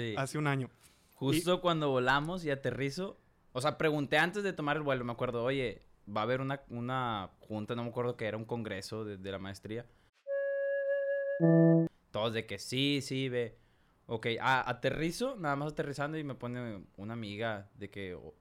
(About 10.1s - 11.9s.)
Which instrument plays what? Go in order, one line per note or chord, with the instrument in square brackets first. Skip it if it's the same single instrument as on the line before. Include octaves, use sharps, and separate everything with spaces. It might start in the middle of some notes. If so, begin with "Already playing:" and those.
[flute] C#5
[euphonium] E3 [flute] D5